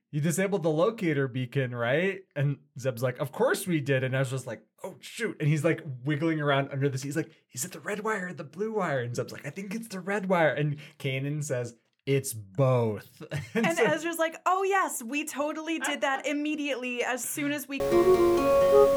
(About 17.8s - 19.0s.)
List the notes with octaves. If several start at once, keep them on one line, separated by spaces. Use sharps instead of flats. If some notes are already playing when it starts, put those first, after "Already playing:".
Already playing: C#3 F#3 C#4
A#3 F4
F#4
A#3 F4
C#4
F#3
G#4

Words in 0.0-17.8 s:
You disabled the locator beacon, right? And Zeb's like, Of course we did. And I was just like, Oh, shoot. And he's like wiggling around under the seat. He's like, Is it the red wire or the blue wire? And Zeb's like, I think it's the red wire. And Kanan says, It's both. and so- Ezra's like, oh, yes, we totally did that immediately as soon as we